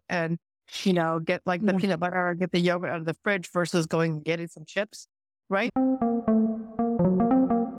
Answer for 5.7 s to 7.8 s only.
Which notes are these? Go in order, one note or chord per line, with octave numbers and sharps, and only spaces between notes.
C4
A#3
A3
A#3
F3
F#3
A#3
C4
A#3